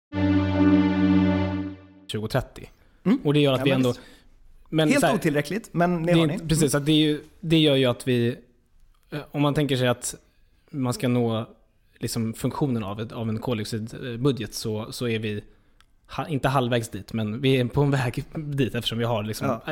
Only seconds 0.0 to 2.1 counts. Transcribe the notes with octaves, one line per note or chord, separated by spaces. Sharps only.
F#2 D4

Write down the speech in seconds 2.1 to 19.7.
2030. Mm. Och det gör att ja, vi ändå... Men, Helt här, otillräckligt, men det har ni. Precis, att det, ju, det gör ju att vi... Eh, om man tänker sig att man ska nå liksom funktionen av, ett, av en koldioxidbudget så, så är vi inte halvvägs dit, men vi är på en väg dit eftersom vi har liksom ja.